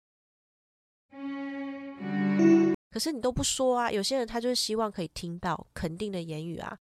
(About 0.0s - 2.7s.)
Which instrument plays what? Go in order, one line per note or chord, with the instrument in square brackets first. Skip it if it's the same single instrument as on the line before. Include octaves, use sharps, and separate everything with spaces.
[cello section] C#4
D3 G3 F#4
[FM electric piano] E4